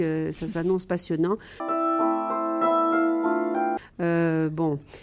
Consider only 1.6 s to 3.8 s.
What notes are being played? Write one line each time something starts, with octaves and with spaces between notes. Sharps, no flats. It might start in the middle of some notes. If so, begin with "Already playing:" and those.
Already playing: C4 E4 D5
E5
A3 C4 E4
C5
B3 E4 E5
F5
A3 D4 F4
G5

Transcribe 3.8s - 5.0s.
Euh, bon,